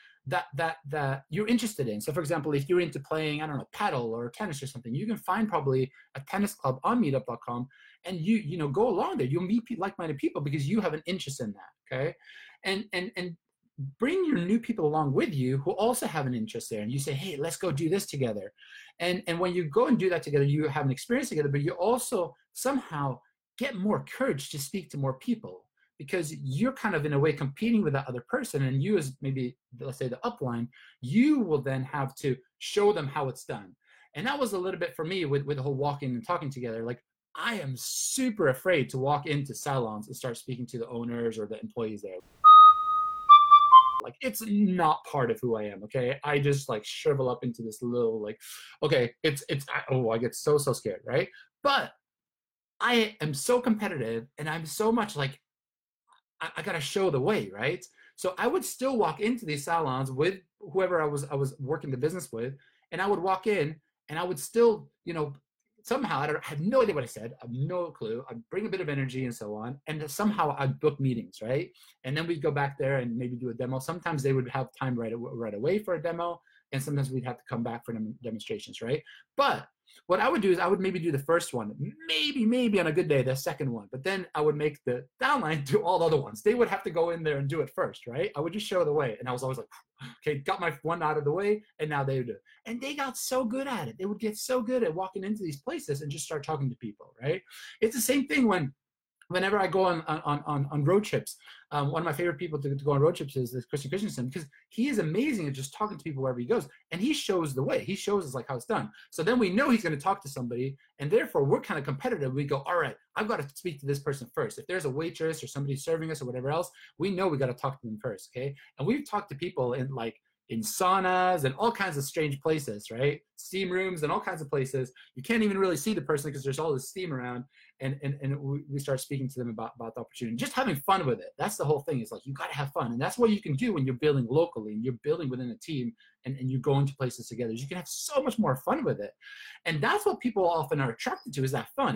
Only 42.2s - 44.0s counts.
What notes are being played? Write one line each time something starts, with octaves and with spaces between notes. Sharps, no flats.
D#6
D6
D6
C6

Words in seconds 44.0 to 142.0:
Like it's not part of who I am. Okay, I just like shrivel up into this little like, okay, it's it's oh I get so so scared, right? But I am so competitive and I'm so much like I, I gotta show the way, right? So I would still walk into these salons with whoever I was I was working the business with, and I would walk in and I would still you know somehow I, I have no idea what I said. I have no clue. I bring a bit of energy and so on, and somehow I book meetings, right? And then we'd go back there and maybe do a demo. Sometimes they would have time right right away for a demo, and sometimes we'd have to come back for demonstrations, right? But what I would do is I would maybe do the first one, maybe, maybe on a good day, the second one, but then I would make the downline do all the other ones. They would have to go in there and do it first, right? I would just show the way. And I was always like, okay, got my one out of the way, and now they would do it. And they got so good at it. They would get so good at walking into these places and just start talking to people, right? It's the same thing when whenever I go on on on, on road trips, um, one of my favorite people to, to, go on road trips is Christian Christensen because he is amazing at just talking to people wherever he goes, and he shows the way. He shows us like how it's done. So then we know he's going to talk to somebody, and therefore we're kind of competitive. We go, all right, I've got to speak to this person first. If there's a waitress or somebody serving us or whatever else, we know we got to talk to them first. Okay, and we've talked to people in like in saunas and all kinds of strange places, right? Steam rooms and all kinds of places. You can't even really see the person because there's all this steam around. And, and, and we start speaking to them about, about the opportunity. Just having fun with it. That's the whole thing. Is like you got to have fun. And that's what you can do when you're building locally and you're building within a team and, and you're going to places together. You can have so much more fun with it. And that's what people often are attracted to is that fun.